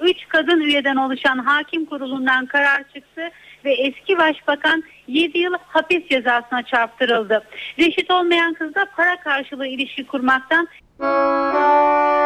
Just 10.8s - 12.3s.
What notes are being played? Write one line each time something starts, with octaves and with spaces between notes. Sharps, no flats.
C#4 E4
D4 F#4